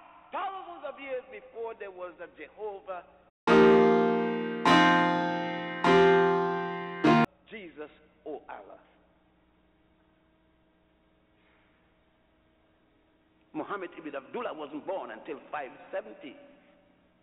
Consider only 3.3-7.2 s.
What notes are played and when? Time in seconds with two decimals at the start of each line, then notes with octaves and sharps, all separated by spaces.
3.47 F3 A#3 D#4 G4
4.65 F3 C4 D#4
5.84 F3 C4 G4
7.04 D#3 A#3 F4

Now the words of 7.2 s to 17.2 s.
Jesus O Allah. Muhammad ibn Abdullah wasn't born until 570